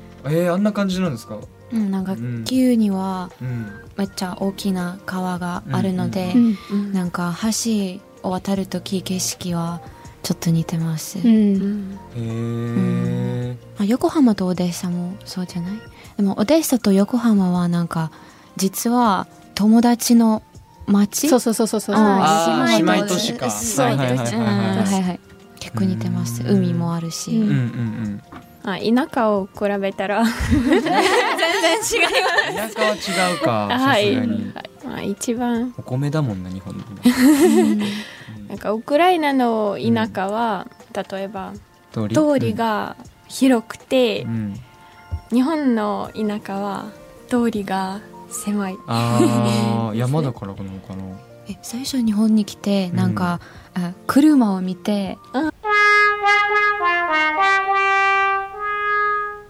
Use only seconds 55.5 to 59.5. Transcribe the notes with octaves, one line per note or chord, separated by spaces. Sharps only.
G#4
G#4
G#4
F4
D#4
G4
G4
G#4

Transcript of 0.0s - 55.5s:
えー、あんな感じなんですか？うん、なんかうん旧にはうん。めっちゃ大きな川があるので、うんうん。なんか橋を渡る時景色はちょっと似てます、ううん。んへえまあ横浜とオデッサもそうじゃない？でもオデッサと横浜はなんか実は友達の町そうそうそうそう。そう姉妹都市かそうはいはいはいはいうんはいはい。結構似てます。うん。海もあるし、うんうんうん。あ田舎を比べたら。うん田舎は違うかさはい、まあ、一番。お米だもんな日本の。なんかウクライナの田舎は、例えば通り？通りが広くてう、ん。日本の田舎は通りが狭い。ああ 山だからかなのかなえ最初日本に来てなんか、あ車を見て